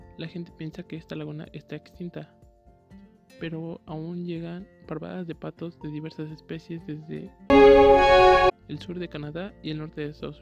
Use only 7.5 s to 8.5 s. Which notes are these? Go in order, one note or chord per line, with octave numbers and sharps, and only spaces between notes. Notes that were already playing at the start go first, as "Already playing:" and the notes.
Already playing: C#4 G#4 C#5
F#4 C#5 G#5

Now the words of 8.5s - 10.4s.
el sur de Canadá y el norte de Estados